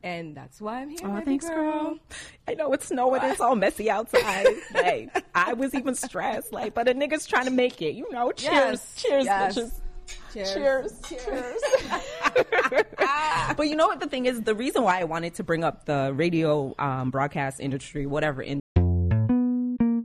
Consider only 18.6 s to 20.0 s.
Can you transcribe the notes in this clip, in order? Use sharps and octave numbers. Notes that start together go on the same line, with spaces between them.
F2
A2
B3
A#3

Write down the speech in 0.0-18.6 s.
And that's why I'm here. Oh, thanks, girl. I know it's snowing. It's all messy outside. like, I was even stressed. Like, but a nigga's trying to make it. You know, cheers, Yes. cheers, Yes. bitches. Cheers. Cheers. Cheers. but you know what the thing is? The reason why I wanted to bring up the radio um, broadcast industry, whatever, in